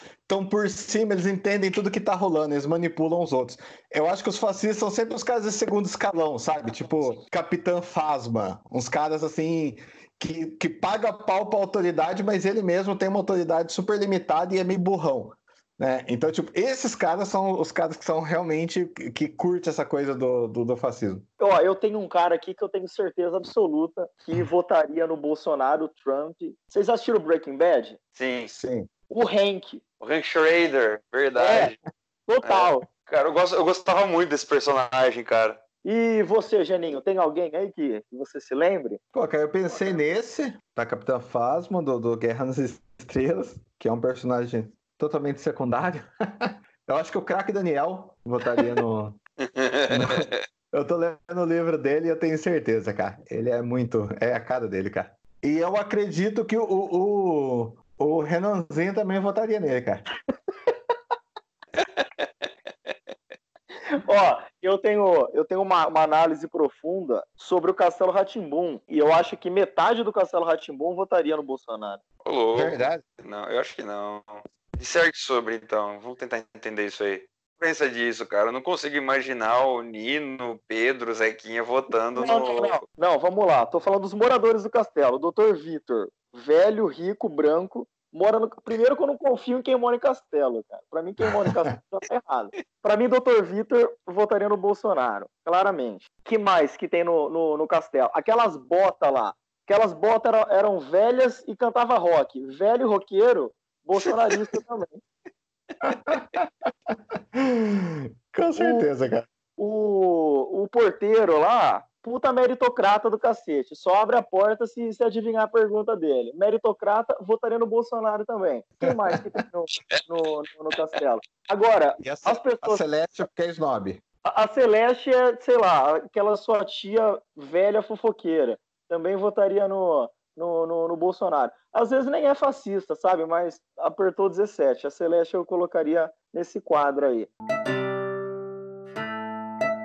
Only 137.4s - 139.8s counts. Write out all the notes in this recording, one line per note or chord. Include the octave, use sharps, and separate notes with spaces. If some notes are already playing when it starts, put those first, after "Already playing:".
Already playing: A2
E5
C3 G3 D5
A2 A3
E5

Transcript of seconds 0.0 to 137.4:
estão por cima, eles entendem tudo que tá rolando, eles manipulam os outros. Eu acho que os fascistas são sempre os caras de segundo escalão, sabe? Tipo, Capitã Fasma, uns caras assim que, que paga pau pra autoridade, mas ele mesmo tem uma autoridade super limitada e é meio burrão. Né? Então, tipo, esses caras são os caras que são realmente que curte essa coisa do, do, do, fascismo. Ó, eu tenho um cara aqui que eu tenho certeza absoluta que votaria no Bolsonaro, Trump. Vocês assistiram Breaking Bad? Sim. Sim. O Hank. O Hank Schrader, verdade. É, total. É. Cara, eu, gosto, eu gostava muito desse personagem, cara. E você, Janinho, tem alguém aí que, que você se lembre? Pô, cara, eu pensei nesse, da Capitã Phasma, do, do Guerra nas Estrelas, que é um personagem totalmente secundário. eu acho que o craque Daniel votaria no... no... Eu tô lendo o livro dele e eu tenho certeza, cara. Ele é muito. É a cara dele, cara. E eu acredito que o, o, o Renanzinho também votaria nele, cara. Ó, eu tenho, eu tenho uma, uma, análise profunda sobre o Castelo Ratimbum e eu acho que metade do Castelo Ratimbum votaria no Bolsonaro. Ô, Verdade? Não, eu acho que não. Disserte sobre, então. Vamos tentar entender isso aí. Pensa disso, cara. Eu não consigo imaginar o Nino, Pedro, Zequinha votando não, no. Não, não, vamos lá. Tô falando dos moradores do castelo. Dr. Vitor, velho, rico, branco, mora no. Primeiro que eu não confio em quem mora em Castelo, cara. Pra mim, quem mora em Castelo tá errado. Pra mim, Dr. Vitor votaria no Bolsonaro, claramente. que mais que tem no, no, no Castelo? Aquelas botas lá. Aquelas botas eram, eram, velhas e cantava rock. Velho roqueiro, bolsonarista também. Com certeza, cara. O, o porteiro lá, puta meritocrata do cacete. Só abre a porta se, se adivinhar a pergunta dele. Meritocrata, votaria no Bolsonaro também. Quem mais que tem no, no, no, no castelo? Agora, a, as pessoas. A Celeste é snob. A, a Celeste é, sei lá, aquela sua tia velha fofoqueira. Também votaria no, no, no, no, Bolsonaro. Às vezes nem é fascista, sabe? Mas apertou 17. A Celeste eu colocaria nesse quadro aí.